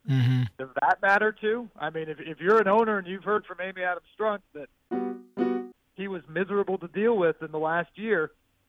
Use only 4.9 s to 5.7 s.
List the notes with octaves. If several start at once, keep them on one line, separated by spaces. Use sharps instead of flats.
G3 B3 F#4
G3 B3 F#4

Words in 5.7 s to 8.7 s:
he was miserable to deal with in the last year,